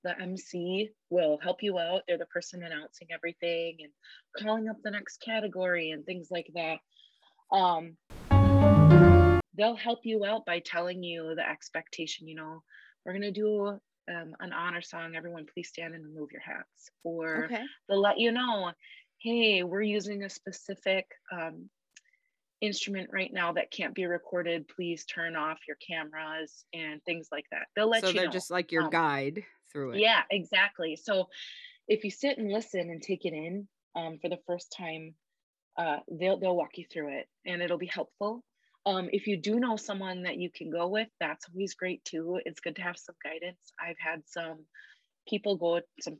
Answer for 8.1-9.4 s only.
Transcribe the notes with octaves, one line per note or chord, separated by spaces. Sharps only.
G2 C#4
G2
G#3 D4
D#3
F#3 F4
F2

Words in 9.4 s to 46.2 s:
they'll help you out by telling you the expectation, you know, we're going to do um, an honor song, everyone please stand and remove your hats. Or okay. they'll let you know, hey, we're using a specific um, instrument right now that can't be recorded. Please turn off your cameras and things like that. They'll let so you So they're know. just like your um, guide through it. Yeah, exactly. So if you sit and listen and take it in um, for the first time, uh, they'll they'll walk you through it and it'll be helpful. Um, if you do know someone that you can go with, that's always great too. It's good to have some guidance. I've had some people go, some